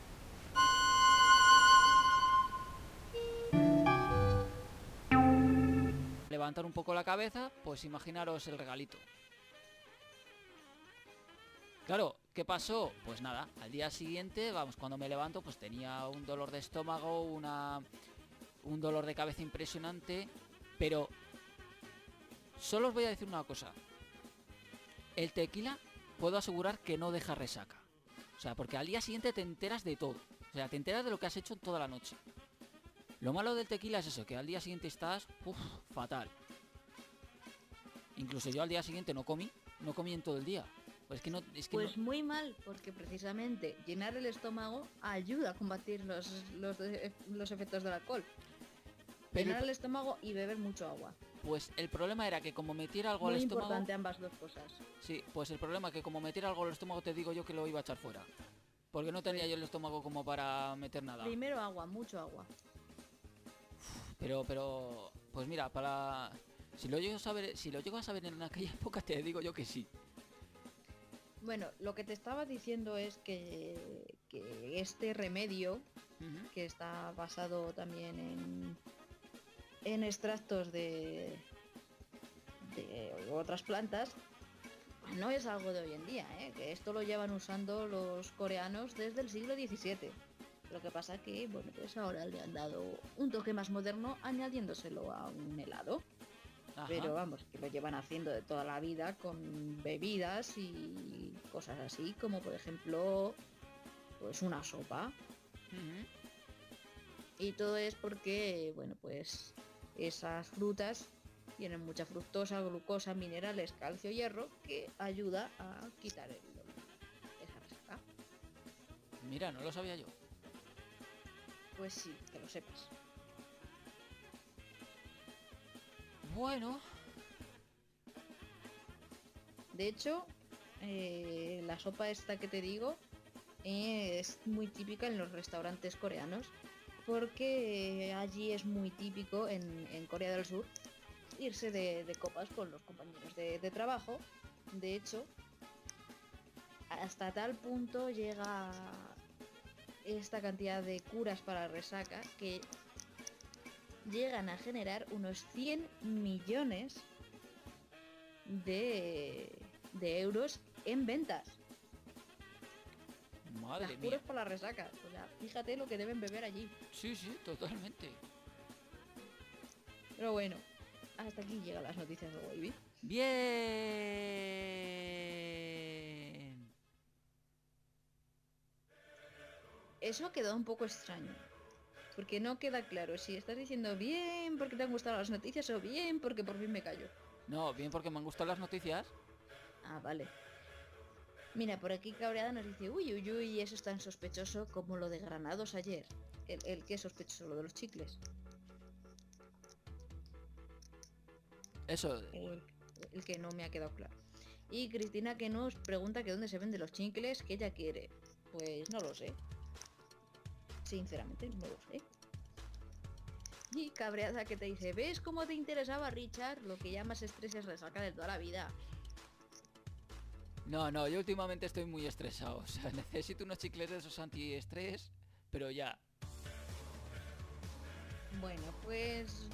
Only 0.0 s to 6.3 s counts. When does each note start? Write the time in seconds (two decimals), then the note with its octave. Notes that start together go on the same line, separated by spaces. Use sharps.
0.56 C6 F#6
3.13 A#4
3.53 D3 E3 F3 D4 E5
3.86 C3 F#4 G5 G#5 D6
4.10 D#1 G2 B4
5.11 F2 C#3 C4 A4